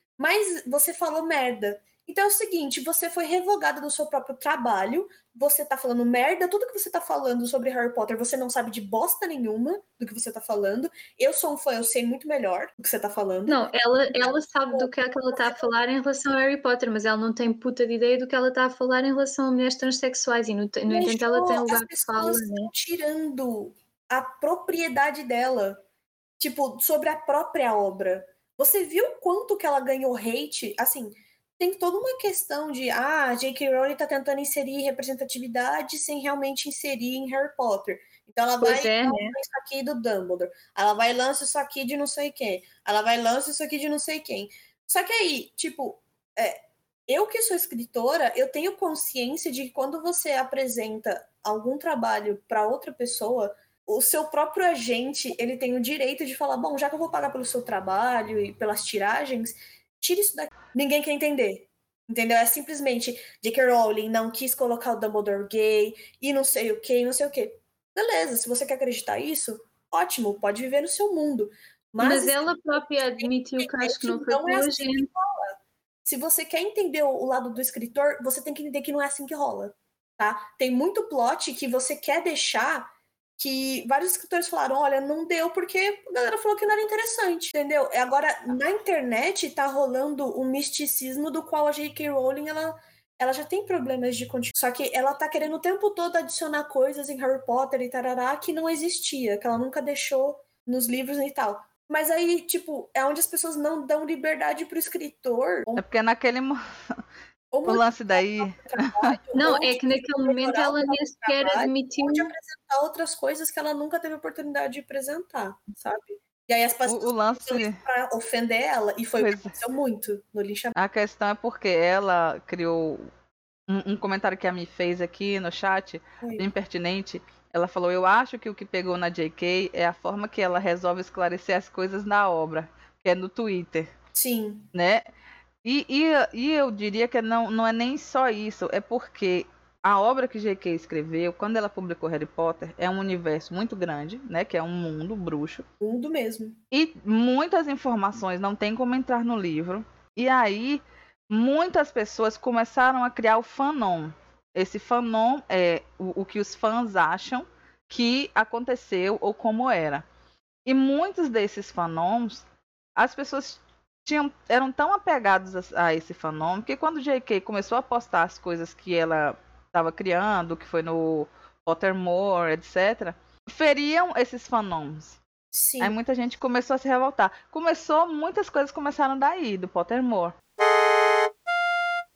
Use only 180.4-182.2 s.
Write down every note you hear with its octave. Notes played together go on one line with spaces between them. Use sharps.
G#4 A4 D#5 F#5 C6
F5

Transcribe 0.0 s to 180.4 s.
mas você falou merda. Então é o seguinte, você foi revogada do seu próprio trabalho, você tá falando merda, tudo que você tá falando sobre Harry Potter, você não sabe de bosta nenhuma do que você tá falando. Eu sou um fã, eu sei muito melhor do que você tá falando. Não, ela, ela sabe do que é que ela está a falar em relação a Harry Potter, mas ela não tem puta de ideia do que ela está a falar em relação a mulheres transexuais e no, no entanto ela tem lugar de fala, pessoas né? tirando a propriedade dela, tipo, sobre a própria obra. Você viu quanto que ela ganhou hate? Assim, tem toda uma questão de, ah, a J.K. Rowling tá tentando inserir representatividade sem realmente inserir em Harry Potter. Então ela Pois vai é, e né? lança isso aqui do Dumbledore. Ela vai lança isso aqui de não sei quem. Ela vai lança isso aqui de não sei quem. Só que aí, tipo, é, eu que sou escritora, eu tenho consciência de que quando você apresenta algum trabalho para outra pessoa, o seu próprio agente, ele tem o direito de falar, bom, já que eu vou pagar pelo seu trabalho e pelas tiragens, tira isso daqui. Ninguém quer entender. Entendeu? É simplesmente J.K. Rowling não quis colocar o Dumbledore gay e não sei o que, não sei o que. Beleza, se você quer acreditar isso, ótimo, pode viver no seu mundo. Mas, Mas ela própria admitiu que acho que não foi não é assim que rola. Se você quer entender o lado do escritor, você tem que entender que não é assim que rola, tá? Tem muito plot que você quer deixar que vários escritores falaram, olha, não deu porque a galera falou que não era interessante, entendeu? Agora, na internet tá rolando um misticismo do qual a J.K. Rowling, ela, ela já tem problemas de continuidade. Só que ela tá querendo o tempo todo adicionar coisas em Harry Potter e tarará que não existia, que ela nunca deixou nos livros e tal. Mas aí, tipo, é onde as pessoas não dão liberdade pro escritor. É porque naquele o lance daí. Não, é que naquele momento ela nem sequer admitiu. De apresentar outras coisas que ela nunca teve oportunidade de apresentar, sabe? E aí as pessoas o, o lance pra ofender ela, e foi pois... o que aconteceu muito no linchamento. A questão é porque ela criou um, um comentário que a Mi fez aqui no chat, Oi. bem pertinente. Ela falou: Eu acho que o que pegou na JK é a forma que ela resolve esclarecer as coisas na obra, que é no Twitter. Sim. Né? E, e, e eu diria que não, não é nem só isso, é porque a obra que J.K. escreveu, quando ela publicou Harry Potter, é um universo muito grande, né? Que é um mundo bruxo. Mundo mesmo. E muitas informações não tem como entrar no livro. E aí, muitas pessoas começaram a criar o fanon. Esse fanon é o, o que os fãs acham que aconteceu ou como era. E muitos desses fanons, as pessoas tinham, eram tão apegados a, a esse fenômeno que quando J.K. começou a postar as coisas que ela estava criando, que foi no Pottermore, etc., feriam esses fenômenos. Sim. Aí muita gente começou a se revoltar. Começou, muitas coisas começaram daí, do Pottermore.